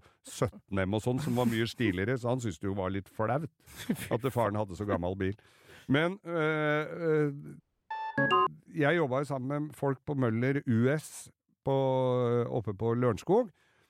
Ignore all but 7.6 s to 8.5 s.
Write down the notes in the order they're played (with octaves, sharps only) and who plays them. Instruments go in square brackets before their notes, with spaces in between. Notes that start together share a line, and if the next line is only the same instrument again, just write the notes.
[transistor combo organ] A5
[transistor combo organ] C#3 A3 C#4 [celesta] G#6
[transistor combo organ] F#4 [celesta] C6 D#6 F7